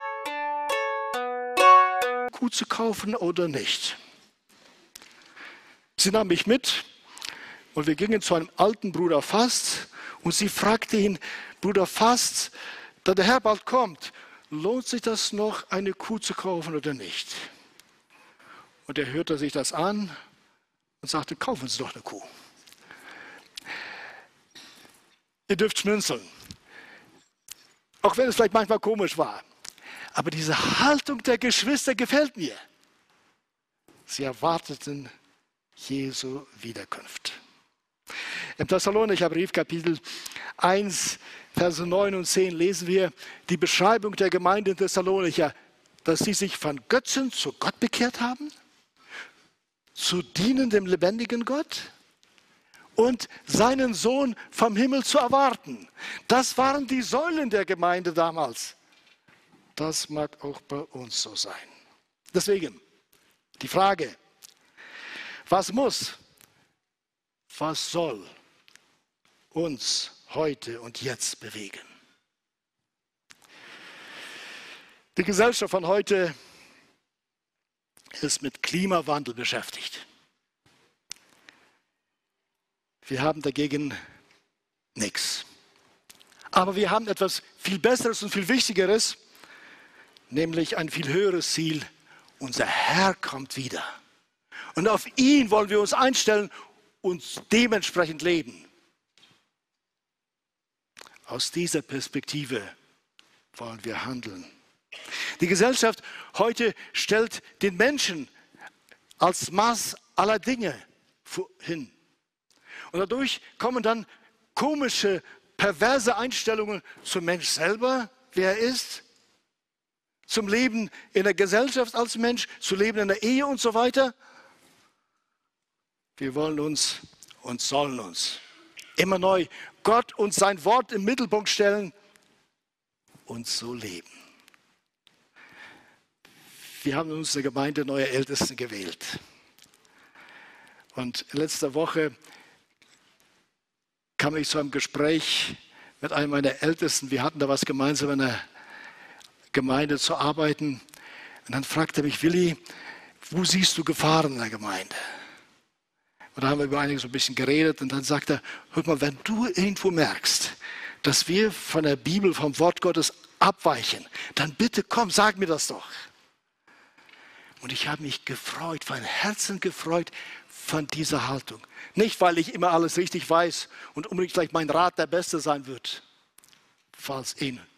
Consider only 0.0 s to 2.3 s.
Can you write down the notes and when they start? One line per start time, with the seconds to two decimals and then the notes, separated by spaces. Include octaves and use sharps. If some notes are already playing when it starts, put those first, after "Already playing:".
Already playing: A4 C#5
0.26 D4
0.69 A4 C#5
1.14 B3
1.57 F#4 C#5 F#5
2.02 B3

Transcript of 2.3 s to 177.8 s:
Kuh zu kaufen oder nicht? Sie nahm mich mit und wir gingen zu einem alten Bruder Fast und sie fragte ihn, Bruder Fast, da der Herr bald kommt, lohnt sich das noch, eine Kuh zu kaufen oder nicht? Und er hörte sich das an und sagte, kaufen Sie doch eine Kuh. Ihr dürft schmunzeln. Auch wenn es vielleicht manchmal komisch war. Aber diese Haltung der Geschwister gefällt mir. Sie erwarteten Jesu Wiederkunft. Im Thessalonicher Brief, Kapitel 1, Verse 9 und 10 lesen wir die Beschreibung der Gemeinde in Thessalonicher, dass sie sich von Götzen zu Gott bekehrt haben, zu dienen dem lebendigen Gott und seinen Sohn vom Himmel zu erwarten. Das waren die Säulen der Gemeinde damals. Das mag auch bei uns so sein. Deswegen die Frage, was muss was soll uns heute und jetzt bewegen. Die Gesellschaft von heute ist mit Klimawandel beschäftigt. Wir haben dagegen nichts. Aber wir haben etwas viel Besseres und viel Wichtigeres, nämlich ein viel höheres Ziel. Unser Herr kommt wieder. Und auf ihn wollen wir uns einstellen und dementsprechend leben. Aus dieser Perspektive wollen wir handeln. Die Gesellschaft heute stellt den Menschen als Maß aller Dinge hin. Und dadurch kommen dann komische, perverse Einstellungen zum Mensch selber, wer er ist, zum Leben in der Gesellschaft als Mensch, zu Leben in der Ehe und so weiter. Wir wollen uns und sollen uns immer neu Gott und sein Wort im Mittelpunkt stellen und so leben. Wir haben in unserer Gemeinde neue Ältesten gewählt. Und letzte Woche kam ich zu einem Gespräch mit einem meiner Ältesten. Wir hatten da was gemeinsam in der Gemeinde zu arbeiten. Und dann fragte mich, Willi, wo siehst du Gefahren in der Gemeinde? Und da haben wir über einiges ein bisschen geredet und dann sagt er, hör mal, wenn du irgendwo merkst, dass wir von der Bibel, vom Wort Gottes abweichen, dann bitte komm, sag mir das doch. Und ich habe mich gefreut, von Herzen gefreut von dieser Haltung. Nicht, weil ich immer alles richtig weiß und unbedingt gleich mein Rat der Beste sein wird, falls ihn